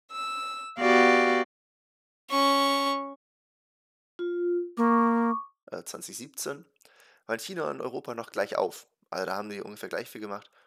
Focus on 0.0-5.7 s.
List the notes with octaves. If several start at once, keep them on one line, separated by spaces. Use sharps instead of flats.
E6
B3 F#4 G4 D5 F5
C#4 C#6
F4
A#3 C#6 D6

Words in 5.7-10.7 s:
äh, 2017, waren China und Europa noch gleich auf. Also da haben die ungefähr gleich viel gemacht.